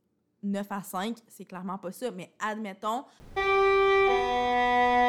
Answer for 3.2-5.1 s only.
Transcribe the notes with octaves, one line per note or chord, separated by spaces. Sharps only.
G4
B3